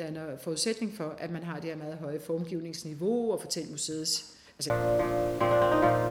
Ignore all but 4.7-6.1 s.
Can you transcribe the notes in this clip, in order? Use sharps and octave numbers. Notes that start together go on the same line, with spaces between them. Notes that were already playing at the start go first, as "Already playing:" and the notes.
Already playing: A#2 F3 D4
A#2 F3
A#2 F3 C4
D4
C4
D#4
A#2 F3 F4